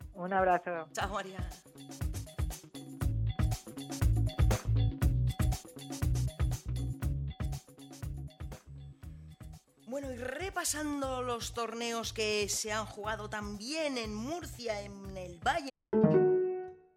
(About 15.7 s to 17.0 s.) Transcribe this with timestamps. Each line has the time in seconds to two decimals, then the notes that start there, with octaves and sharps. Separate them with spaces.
15.93 A3
16.03 D#3
16.14 F#4